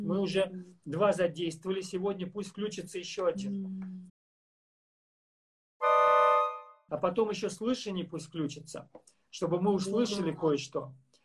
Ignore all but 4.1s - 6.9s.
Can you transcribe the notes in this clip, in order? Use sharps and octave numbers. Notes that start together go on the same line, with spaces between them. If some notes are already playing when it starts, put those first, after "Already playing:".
B4 D5 D#5 A5 C6 D#6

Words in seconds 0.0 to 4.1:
Мы уже два задействовали. Сегодня пусть включится еще один.